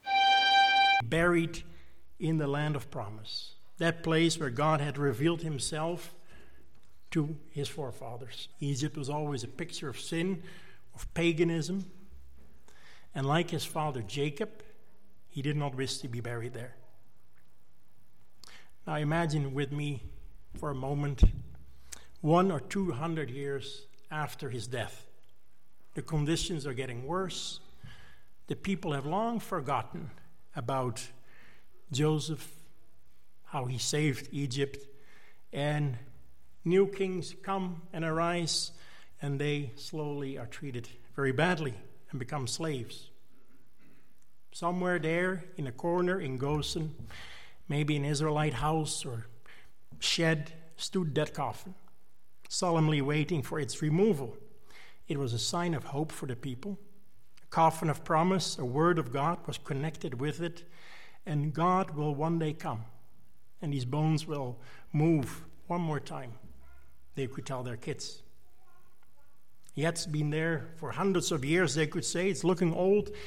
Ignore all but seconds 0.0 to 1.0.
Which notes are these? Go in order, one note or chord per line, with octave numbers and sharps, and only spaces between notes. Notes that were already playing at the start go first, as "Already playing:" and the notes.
G5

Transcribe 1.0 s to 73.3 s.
buried in the land of promise, that place where God had revealed himself to his forefathers. Egypt was always a picture of sin, of paganism, and like his father Jacob, he did not wish to be buried there. Now imagine with me for a moment one or two hundred years after his death. The conditions are getting worse. The people have long forgotten about Joseph, how he saved Egypt, and new kings come and arise, and they slowly are treated very badly and become slaves. Somewhere there in a corner in Goshen, maybe an Israelite house or shed, stood that coffin, solemnly waiting for its removal. It was a sign of hope for the people. A coffin of promise, a word of God was connected with it and God will one day come, and these bones will move one more time. They could tell their kids. Yet it's been there for hundreds of years, they could say. It's looking old.